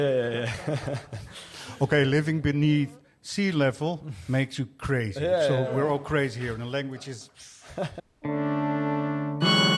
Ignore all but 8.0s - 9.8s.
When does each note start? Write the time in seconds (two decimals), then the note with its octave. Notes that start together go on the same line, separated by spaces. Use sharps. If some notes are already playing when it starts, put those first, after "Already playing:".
8.25 D3 A3 C#4 D4
9.42 E3 F#3 G#3 C#6 F#6